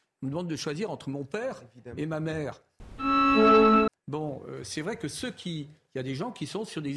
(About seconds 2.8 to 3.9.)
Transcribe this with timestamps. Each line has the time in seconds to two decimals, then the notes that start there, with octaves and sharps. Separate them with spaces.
3.02 C#4 E6
3.35 A3